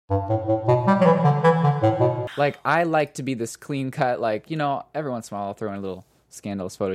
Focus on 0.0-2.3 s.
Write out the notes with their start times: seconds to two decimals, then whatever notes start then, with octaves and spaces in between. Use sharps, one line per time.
0.11 G2
0.30 A2
0.49 A2
0.68 B2
0.87 G3
1.01 F#3
1.06 E3
1.25 D3
1.44 E3
1.64 D3
1.83 A2
2.01 B2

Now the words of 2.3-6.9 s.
Like I like to be this clean cut. Like you know, every once in a while I'll throw in a little scandalous photo